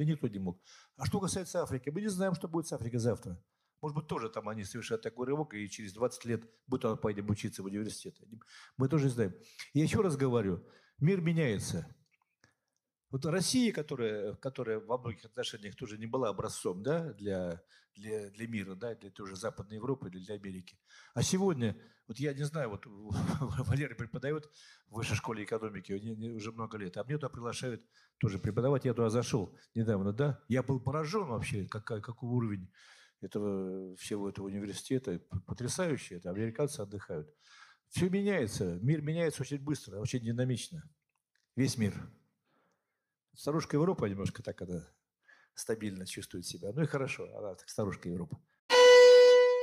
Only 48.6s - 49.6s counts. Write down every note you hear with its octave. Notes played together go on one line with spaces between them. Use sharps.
B4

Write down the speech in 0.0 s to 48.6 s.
Да никто не мог. А что касается Африки, мы не знаем, что будет с Африкой завтра. Может быть, тоже там они совершат такой рывок, и через 20 лет мы там поедем учиться в университет. Мы тоже знаем. Я еще раз говорю, мир меняется. Вот Россия, которая, которая во многих отношениях тоже не была образцом да, для, для, для мира, да, для той же Западной Европы или для Америки. А сегодня, вот я не знаю, вот Валерий преподает в высшей школе экономики уже много лет, а мне туда приглашают тоже преподавать. Я туда зашел недавно, да. Я был поражен вообще, какой, какой уровень этого всего этого университета. Потрясающе это. Американцы отдыхают. Все меняется. Мир меняется очень быстро, очень динамично. Весь мир. Старушка Европа немножко так она стабильно чувствует себя. Ну и хорошо, она так старушка Европа.